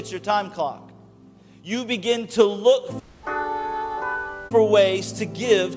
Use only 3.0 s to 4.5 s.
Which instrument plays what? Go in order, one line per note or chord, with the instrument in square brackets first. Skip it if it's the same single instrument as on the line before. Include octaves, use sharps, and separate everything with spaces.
[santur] D4 F#4 G#4 [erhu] A4
[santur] G3 B4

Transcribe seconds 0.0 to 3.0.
at your time clock. You begin to look